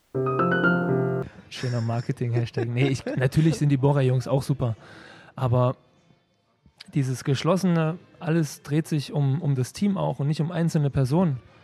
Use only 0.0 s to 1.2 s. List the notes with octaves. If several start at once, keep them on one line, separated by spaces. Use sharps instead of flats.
C3
D#6
F3 E6
F#6
F3 F6
C3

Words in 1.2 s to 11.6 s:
Schöner Marketing-Hashtag. Nee, ich, natürlich sind die Bora-Jungs auch super. Aber dieses geschlossene, alles dreht sich um, um das Team auch und nicht um einzelne Personen.